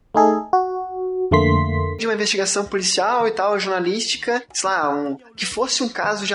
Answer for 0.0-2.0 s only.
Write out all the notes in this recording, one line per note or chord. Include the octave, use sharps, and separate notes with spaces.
A3 D#4 G#4 A4
F#4
F2 D3 A3 A#3 C6 B6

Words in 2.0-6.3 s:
de uma investigação policial e tal, jornalística, sei lá, um, que fosse um caso de